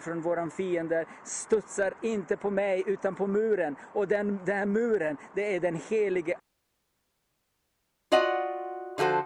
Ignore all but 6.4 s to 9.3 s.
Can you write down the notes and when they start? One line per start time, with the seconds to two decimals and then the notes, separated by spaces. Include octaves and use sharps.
8.12 F4 F#4 D5 D#5 F#5
8.98 D3 F3 F#4 A4 C5